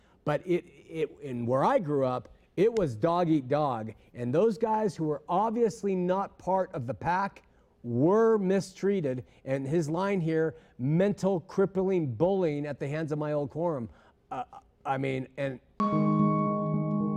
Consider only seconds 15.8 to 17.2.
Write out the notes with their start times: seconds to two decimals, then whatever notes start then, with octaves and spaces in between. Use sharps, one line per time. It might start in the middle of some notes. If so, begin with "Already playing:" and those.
Already playing: G#3 C#6
15.92 D#3
16.19 G#3
16.47 D#3
16.74 G#3
17.00 D#3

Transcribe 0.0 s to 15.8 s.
but it it in where I grew up, it was dog eat dog. And those guys who were obviously not part of the pack were mistreated. And his line here mental crippling bullying at the hands of my old quorum. Uh, I mean, and